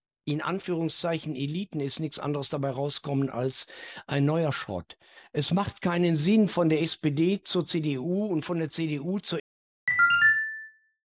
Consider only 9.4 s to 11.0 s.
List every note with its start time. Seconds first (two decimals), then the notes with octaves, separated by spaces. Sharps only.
9.88 B6
9.99 F6
10.10 F7
10.22 A6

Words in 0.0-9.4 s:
in Anführungszeichen, Eliten ist nichts anderes dabei rauskommen als ein neuer Schrott. Es macht keinen Sinn, von der SPD zur CDU und von der CDU zur